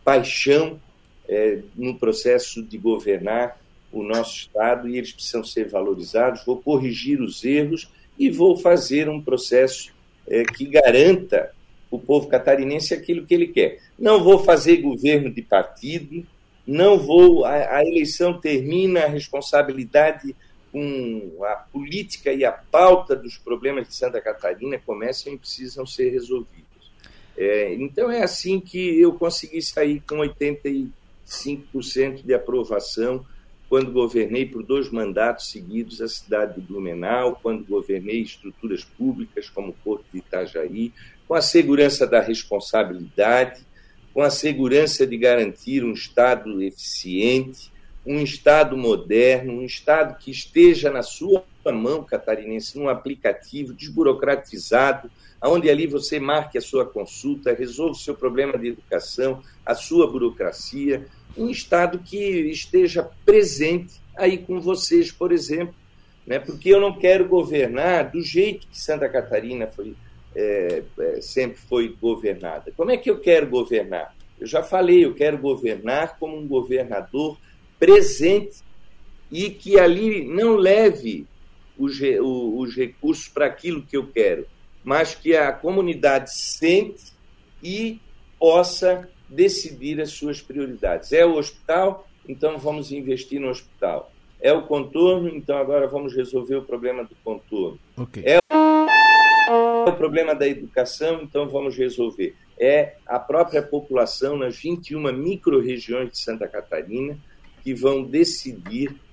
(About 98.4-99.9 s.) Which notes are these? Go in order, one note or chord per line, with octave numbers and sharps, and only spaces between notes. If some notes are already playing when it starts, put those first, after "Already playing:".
D#4
A5
A#3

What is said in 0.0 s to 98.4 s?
paixão é, no processo de governar o nosso Estado e eles precisam ser valorizados. Vou corrigir os erros e vou fazer um processo é, que garanta o povo catarinense aquilo que ele quer. Não vou fazer governo de partido, não vou. A, a eleição termina, a responsabilidade com a política e a pauta dos problemas de Santa Catarina começam e precisam ser resolvidos. É, então é assim que eu consegui sair com 80 5% de aprovação quando governei por dois mandatos seguidos a cidade de Blumenau, quando governei estruturas públicas como o Porto de Itajaí, com a segurança da responsabilidade, com a segurança de garantir um Estado eficiente, um Estado moderno, um Estado que esteja na sua mão catarinense, num aplicativo desburocratizado, onde ali você marque a sua consulta, resolva o seu problema de educação, a sua burocracia, um Estado que esteja presente aí com vocês, por exemplo, né? porque eu não quero governar do jeito que Santa Catarina foi, é, é, sempre foi governada. Como é que eu quero governar? Eu já falei, eu quero governar como um governador presente e que ali não leve os, os recursos para aquilo que eu quero, mas que a comunidade sente e possa decidir as suas prioridades. É o hospital, então vamos investir no hospital. É o contorno, então agora vamos resolver o problema do contorno. Okay. É